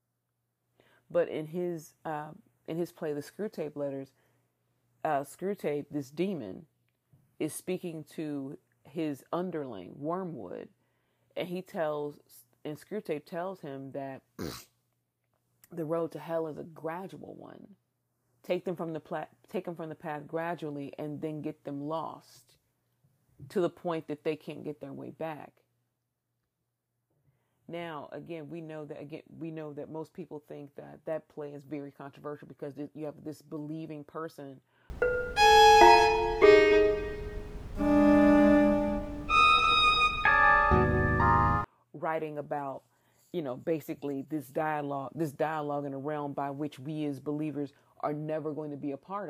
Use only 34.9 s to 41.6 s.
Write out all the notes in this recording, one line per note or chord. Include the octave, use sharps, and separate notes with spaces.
B4
A4 G#5
F4 F5 A#5
D#4 G4 G#4
G#3 D4
D#6 E6
D#6
C#4 G#4 D5 G#5 A5
D#2 G#2 B2 F#4
F4 G#4 A#5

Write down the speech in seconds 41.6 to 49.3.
writing about, you know, basically this dialogue, this dialogue in a realm by which we as believers are never going to be a part